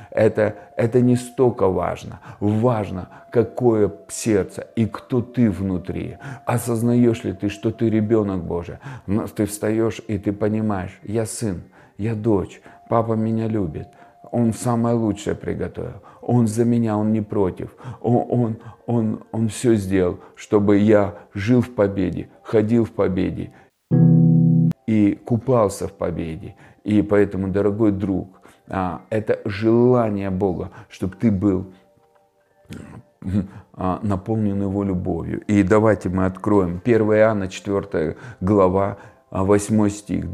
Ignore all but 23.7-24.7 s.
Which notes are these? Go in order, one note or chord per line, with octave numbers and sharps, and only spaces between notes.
C3 D#3 E3 B3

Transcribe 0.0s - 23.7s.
Это, это не столько важно. Важно, какое сердце и кто ты внутри. Осознаешь ли ты, что ты ребенок Божий? Ты встаешь и ты понимаешь, я сын, я дочь, папа меня любит. Он самое лучшее приготовил. Он за меня, он не против. Он, он, он, он все сделал, чтобы я жил в победе, ходил в победе